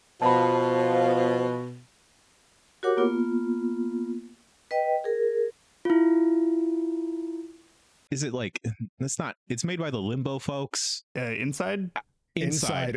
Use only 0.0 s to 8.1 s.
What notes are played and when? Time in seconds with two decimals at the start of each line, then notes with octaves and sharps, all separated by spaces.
0.22 B2 F3 F4 C5 A5 B5
2.83 F#4 G4 A#4 C#5 F#5 D6
2.97 A#3 B3 F4
4.71 B4 D#5 G5
5.04 G#4 A#4
5.85 E4 F4